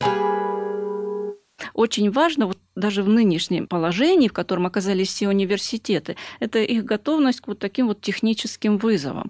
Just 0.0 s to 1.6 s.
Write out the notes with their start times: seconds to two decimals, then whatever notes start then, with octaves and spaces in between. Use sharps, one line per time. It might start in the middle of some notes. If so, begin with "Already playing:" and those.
0.01 G3 A#3 G#4 B4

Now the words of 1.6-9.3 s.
очень важно, вот даже в нынешнем положении, в котором оказались все университеты, это их готовность к вот таким вот техническим вызовам.